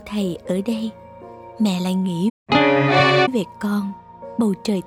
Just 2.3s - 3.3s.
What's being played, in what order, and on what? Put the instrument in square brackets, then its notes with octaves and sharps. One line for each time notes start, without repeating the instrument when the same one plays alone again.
[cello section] C#3 [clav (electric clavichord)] D4 G#4
[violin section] F#4 D5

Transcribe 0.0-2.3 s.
thầy ở đây. Mẹ lại nghĩ